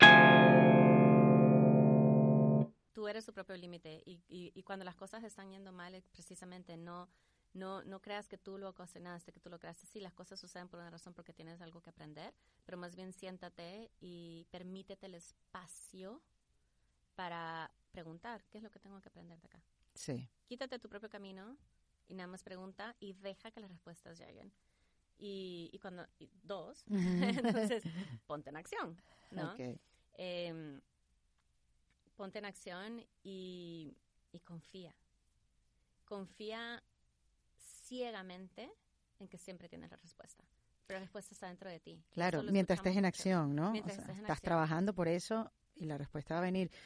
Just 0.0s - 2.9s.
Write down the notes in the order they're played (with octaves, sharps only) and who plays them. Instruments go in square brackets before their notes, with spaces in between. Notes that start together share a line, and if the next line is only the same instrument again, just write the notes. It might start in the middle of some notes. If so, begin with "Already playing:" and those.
[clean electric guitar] D2 C3 F3 G#5